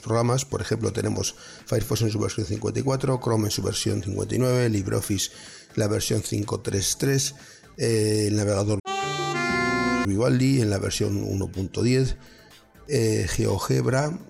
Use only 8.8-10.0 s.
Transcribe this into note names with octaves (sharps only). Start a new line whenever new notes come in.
G#3 G4
D3
F4
B2 F4
B1
C4
B3